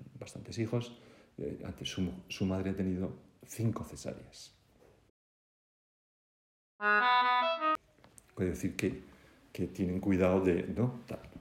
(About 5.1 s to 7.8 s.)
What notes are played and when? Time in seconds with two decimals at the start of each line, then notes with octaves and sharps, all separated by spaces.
6.81 G#3
7.01 B3
7.23 B3
7.42 E5
7.60 D#4